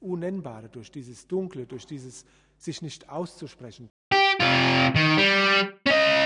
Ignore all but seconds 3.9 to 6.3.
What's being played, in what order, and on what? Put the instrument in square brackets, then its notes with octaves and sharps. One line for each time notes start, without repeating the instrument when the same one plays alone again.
[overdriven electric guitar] G4
C3 F4
D#3
G3
C#4 D#5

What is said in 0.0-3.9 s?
Unennbare, durch dieses Dunkle, durch dieses sich nicht auszusprechen